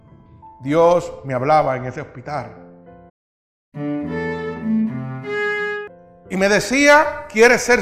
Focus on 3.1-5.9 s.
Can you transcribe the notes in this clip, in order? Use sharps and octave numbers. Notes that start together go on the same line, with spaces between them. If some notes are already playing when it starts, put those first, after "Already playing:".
D3
E2 A4
A3
C3
G#4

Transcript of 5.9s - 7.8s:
y me decía, ¿quieres ser